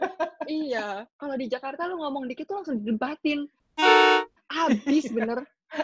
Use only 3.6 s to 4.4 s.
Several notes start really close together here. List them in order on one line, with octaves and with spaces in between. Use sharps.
D#4 F#4 A#4 A4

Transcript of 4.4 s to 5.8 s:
Habis bener.